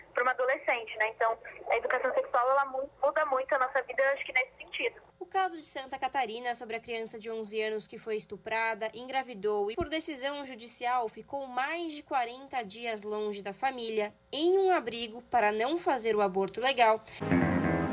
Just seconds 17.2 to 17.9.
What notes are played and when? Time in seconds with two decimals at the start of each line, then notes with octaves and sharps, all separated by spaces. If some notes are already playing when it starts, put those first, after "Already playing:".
Already playing: G2 D#3 G#3 C4
17.31 F2
17.41 E2
17.52 F2
17.64 E2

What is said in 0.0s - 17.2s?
uma adolescente, né? Então, a educação sexual, ela muda muito a nossa vida, acho que nesse sentido. O caso de Santa Catarina sobre a criança de 11 anos que foi estuprada, engravidou e, por decisão judicial, ficou mais de 40 dias longe da família, em um abrigo para não fazer o aborto legal,